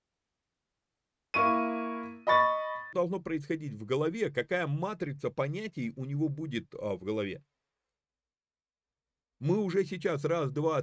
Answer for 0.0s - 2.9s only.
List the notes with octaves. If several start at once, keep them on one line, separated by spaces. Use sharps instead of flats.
A#3 E4 C#6 D#7
D#5 B5 C#6 A6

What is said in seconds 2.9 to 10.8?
должно происходить в голове, какая матрица понятий у него будет а, в голове? Мы уже сейчас раз, два,